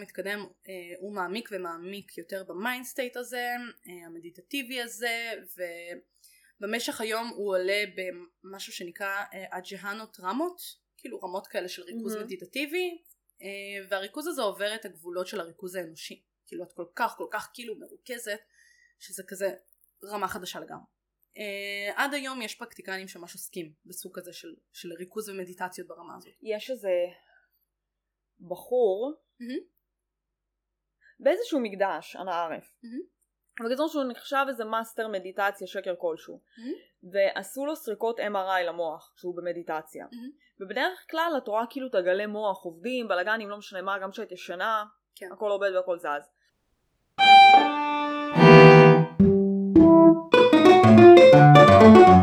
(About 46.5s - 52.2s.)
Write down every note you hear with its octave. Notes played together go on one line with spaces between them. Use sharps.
G5
D4
D#3 E3 A#3 B3 G4 B4
G3
E4
B4
D#4
F#4
A2
F4
C5
D3
D5
G2
A3
F#4
F#2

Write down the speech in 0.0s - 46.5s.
מתקדם אה, הוא מעמיק ומעמיק יותר ב mind state הזה, אה, המדיטטיבי הזה ובמשך היום הוא עולה במשהו שנקרא אה, אג'הנות רמות, כאילו רמות כאלה של ריכוז מהמם. מדיטטיבי אה, והריכוז הזה עובר את הגבולות של הריכוז האנושי. כאילו את כל כך כל כך כאילו מרוכזת שזה כזה רמה חדשה לגמרי. Uh, עד היום יש פרקטיקנים שממש עוסקים בסוג כזה של, של ריכוז ומדיטציות ברמה הזאת. יש איזה בחור Mm-hmm. באיזשהו מקדש, אנא ערף. Mm-hmm. בקיצור שהוא נחשב איזה מאסטר מדיטציה שקר כלשהו. Mm-hmm. ועשו לו סריקות MRI למוח שהוא במדיטציה. Mm-hmm. ובדרך כלל את רואה כאילו את הגלי מוח עובדים, בלאגנים לא משנה מה, גם כשאת ישנה, כן. הכל עובד והכל זז.